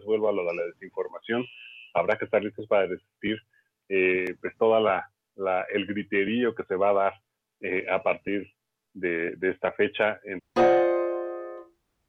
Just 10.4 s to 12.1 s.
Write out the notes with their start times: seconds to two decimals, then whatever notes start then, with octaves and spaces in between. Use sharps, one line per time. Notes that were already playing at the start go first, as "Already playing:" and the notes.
10.56 F4 G#4 C5 D5 D#5 F#5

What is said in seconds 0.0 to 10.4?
vuelvo a lo de la desinformación, habrá que estar listos para resistir eh, pues toda la, el griterío que se va a dar eh, a partir de, esta fecha en